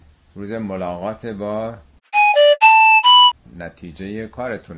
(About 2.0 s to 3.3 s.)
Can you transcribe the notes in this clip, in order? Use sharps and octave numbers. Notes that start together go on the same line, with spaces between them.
G#5
D5
A5
B5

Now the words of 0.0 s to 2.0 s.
روز ملاقات با